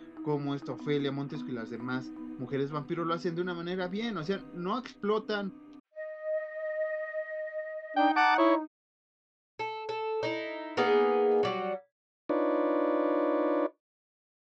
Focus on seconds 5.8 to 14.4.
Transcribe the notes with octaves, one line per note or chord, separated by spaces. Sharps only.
D#5
D4 D#4 G5
F#5 A5 D6
E4 C#5
A4
A4
D#4 E4
A#3 B3 D#4 G#4
F#3 G3 F#4
D4 D#4 F4 B4 C#5 D5